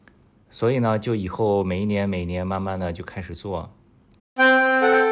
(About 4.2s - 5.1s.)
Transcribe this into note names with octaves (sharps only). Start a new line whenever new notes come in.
C4 G5
C4
A4 F#5
G5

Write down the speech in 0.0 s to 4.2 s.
所以呢，就以后每一年每年慢慢的就开始做。